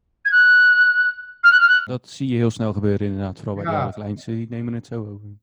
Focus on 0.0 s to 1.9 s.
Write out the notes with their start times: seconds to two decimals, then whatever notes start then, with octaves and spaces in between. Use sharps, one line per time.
0.25 G#6
0.31 F#6
1.43 F6
1.51 F#6
1.60 F6
1.68 F#6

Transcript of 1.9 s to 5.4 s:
Dat zie je heel snel gebeuren inderdaad, vooral bij ja. de kleinste, die nemen het zo over.